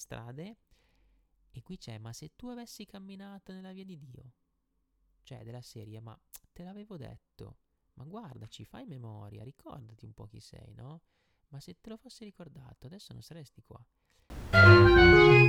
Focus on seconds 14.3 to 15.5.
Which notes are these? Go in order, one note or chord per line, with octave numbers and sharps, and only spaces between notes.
G2 E5 F6
G#2 F4
A1 G5
F2 F#5
D3 G#4
C3 D#7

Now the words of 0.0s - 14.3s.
strade e qui c'è, ma se tu avessi camminato nella via di Dio, cioè della serie, ma te l'avevo detto, ma guardaci, fai memoria, ricordati un po' chi sei, no? Ma se te lo fossi ricordato, adesso non saresti qua.